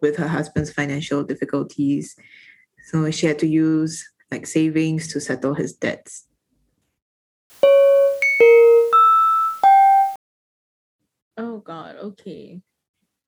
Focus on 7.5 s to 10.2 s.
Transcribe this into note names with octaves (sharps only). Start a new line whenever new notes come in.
C#5
C#7
A#4
E6
G5